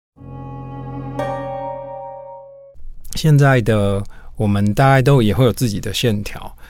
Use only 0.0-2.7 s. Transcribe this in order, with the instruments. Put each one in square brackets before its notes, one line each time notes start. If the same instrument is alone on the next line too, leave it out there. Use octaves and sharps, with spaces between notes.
[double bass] F1 C#4
[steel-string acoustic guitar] C#5 [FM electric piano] D5 G5 A#5